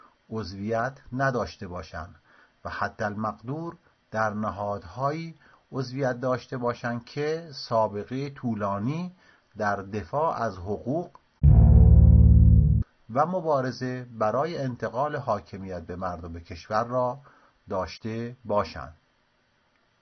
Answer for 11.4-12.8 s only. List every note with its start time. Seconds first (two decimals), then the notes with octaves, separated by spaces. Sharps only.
11.43 A1 D2